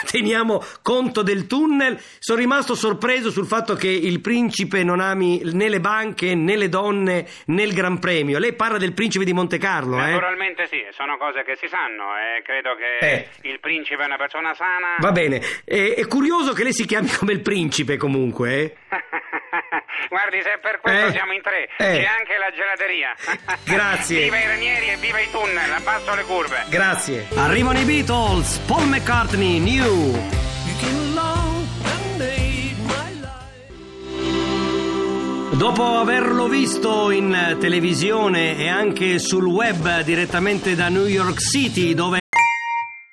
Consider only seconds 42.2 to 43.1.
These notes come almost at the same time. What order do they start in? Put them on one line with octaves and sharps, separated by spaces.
C7 A#5 D7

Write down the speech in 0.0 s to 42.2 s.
Teniamo conto del tunnel. Sono rimasto sorpreso sul fatto che il principe non ami né le banche, né le donne, né il Gran Premio. Lei parla del principe di Monte Carlo, eh? Naturalmente sì, sono cose che si sanno e credo che Eh. il principe è una persona sana. Va bene. È, è curioso che lei si chiami come il principe, comunque, eh? Guardi, se per questo Eh. siamo in tre, Eh. c'è anche la gelateria. Grazie. Viva i ranieri e viva i tunnel, abbasso le curve. Grazie. Arrivano i Beatles, Paul McCartney, New. Dopo averlo visto in televisione e anche sul web direttamente da New York City, dove